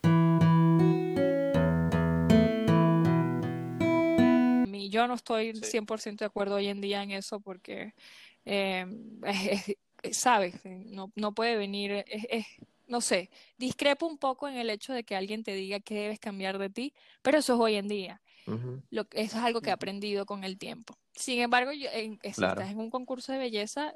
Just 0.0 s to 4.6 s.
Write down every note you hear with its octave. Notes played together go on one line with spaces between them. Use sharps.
E3
E3
F#4
C#4
E2
E2
A3
E3
B2
B2
E4
B3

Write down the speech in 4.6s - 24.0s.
mí yo no estoy 100% de acuerdo hoy en día en eso porque, eh, sabes, no, no puede venir, es, no sé, discrepo un poco en el hecho de que alguien te diga que debes cambiar de ti, pero eso es hoy en día. Lo, eso es algo que he aprendido con el tiempo. Sin embargo, si estás en un concurso de belleza,